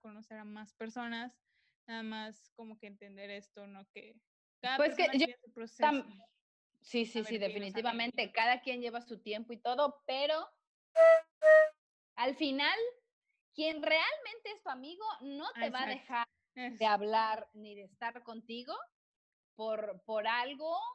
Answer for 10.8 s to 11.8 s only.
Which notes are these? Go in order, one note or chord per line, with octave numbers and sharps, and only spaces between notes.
E5
D#5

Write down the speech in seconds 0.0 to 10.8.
conocer a más personas, nada más como que entender esto, ¿no? Que cada Pues que yo tiene su proceso. Sí, sí, A sí, definitivamente. Cada quien lleva su tiempo y todo, pero